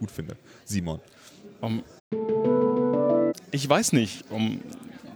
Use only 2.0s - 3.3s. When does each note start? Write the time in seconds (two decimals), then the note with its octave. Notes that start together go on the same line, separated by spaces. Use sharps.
2.12 A3 A4
2.29 C#3 A3 A4
2.44 B3 B4
2.55 F#3
2.62 A3 A4
2.77 C#3 B3 B4
2.93 D4 D5
2.99 A3
3.09 E4 E5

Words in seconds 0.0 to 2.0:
gut finde. Simon. Um,